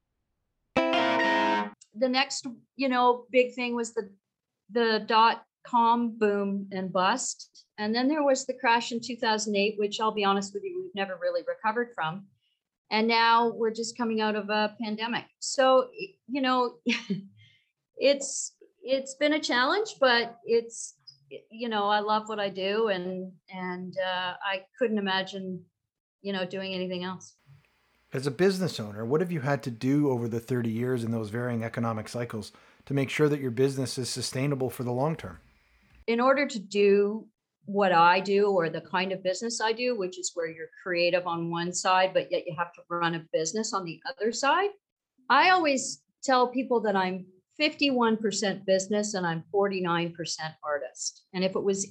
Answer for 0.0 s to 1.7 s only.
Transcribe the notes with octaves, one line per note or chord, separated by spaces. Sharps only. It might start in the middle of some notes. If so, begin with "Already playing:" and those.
C4 E4
F4 A#4
G#3 A#5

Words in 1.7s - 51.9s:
the next, you know, big thing was the the dot com boom and bust, and then there was the crash in 2008, which I'll be honest with you, we've never really recovered from, and now we're just coming out of a pandemic. So, you know, it's it's been a challenge, but it's you know, I love what I do, and and uh, I couldn't imagine, you know, doing anything else. As a business owner, what have you had to do over the 30 years in those varying economic cycles to make sure that your business is sustainable for the long term? In order to do what I do or the kind of business I do, which is where you're creative on one side, but yet you have to run a business on the other side, I always tell people that I'm 51% business and I'm 49% artist. And if it was